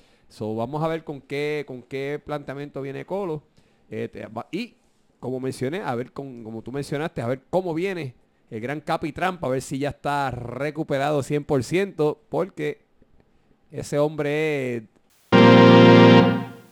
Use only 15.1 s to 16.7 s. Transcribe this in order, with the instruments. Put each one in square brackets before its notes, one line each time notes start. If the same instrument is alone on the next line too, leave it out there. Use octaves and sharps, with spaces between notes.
[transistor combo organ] A#2 F3 G3 A#3 C4